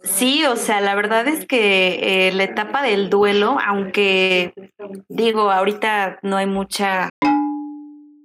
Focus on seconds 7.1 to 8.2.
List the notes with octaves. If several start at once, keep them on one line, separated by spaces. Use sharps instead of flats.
D4 G#5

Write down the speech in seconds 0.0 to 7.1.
Sí, o sea, la verdad es que eh, la etapa del duelo, aunque digo, ahorita no hay mucha